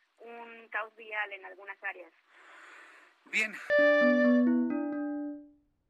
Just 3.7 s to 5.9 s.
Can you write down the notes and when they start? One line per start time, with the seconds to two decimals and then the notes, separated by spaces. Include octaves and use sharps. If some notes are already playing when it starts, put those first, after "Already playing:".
Already playing: D5
3.79 D4
4.01 B3
4.24 B3
4.47 E4
4.70 D4
4.93 D4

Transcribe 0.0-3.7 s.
un caos vial en algunas áreas. Bien,